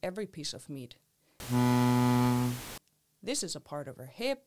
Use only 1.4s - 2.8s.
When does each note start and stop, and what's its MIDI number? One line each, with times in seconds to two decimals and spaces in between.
1.46 2.53 47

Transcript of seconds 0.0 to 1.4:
every piece of meat.